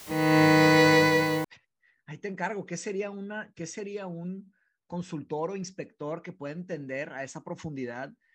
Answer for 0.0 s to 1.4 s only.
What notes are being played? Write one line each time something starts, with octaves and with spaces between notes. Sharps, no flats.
D#3 B4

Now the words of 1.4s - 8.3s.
Ahí te encargo. ¿Qué sería, una, qué sería un, consultor o inspector que pueda entender a esa profundidad.